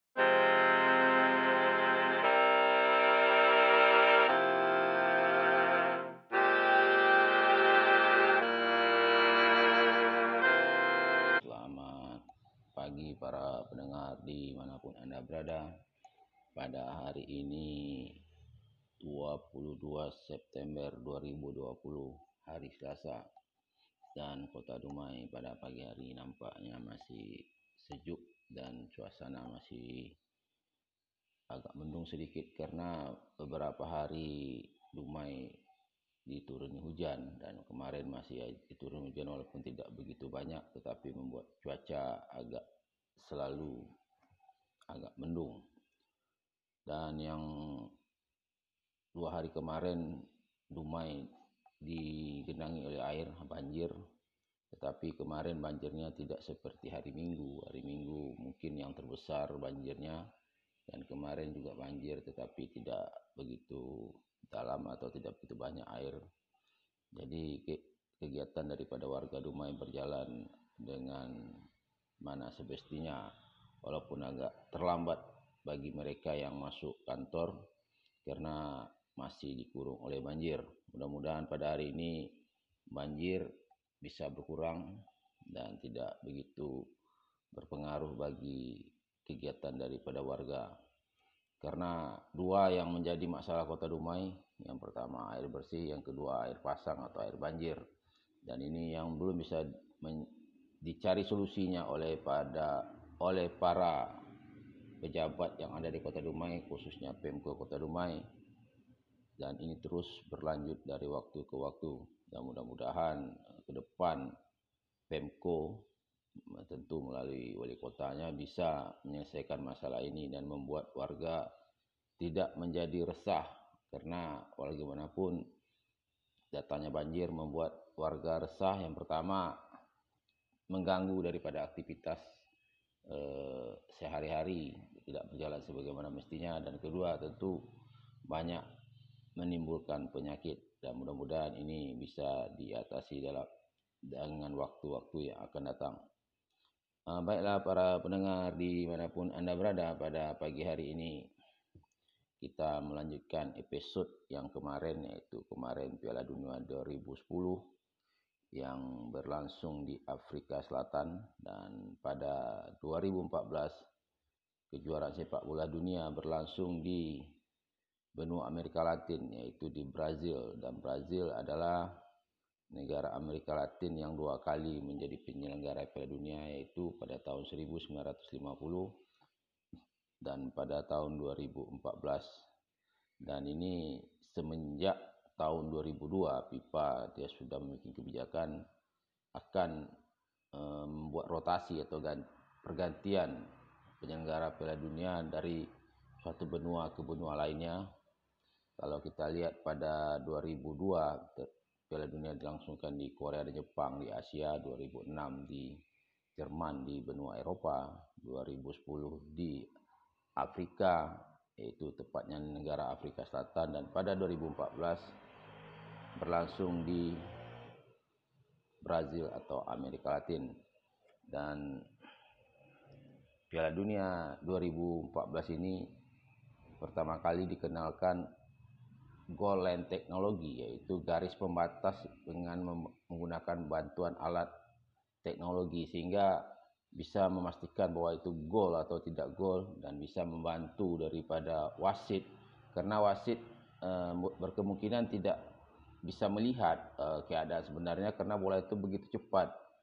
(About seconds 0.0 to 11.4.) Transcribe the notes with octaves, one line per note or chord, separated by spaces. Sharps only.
C3 F3 G#3 C4
G3 C4 E4 A#4
C3 F3 A#3 E4 G4
A#2 G#3 C4 G4
A#2 G3 A#3 E4
C3 E3 A#3 F4 C5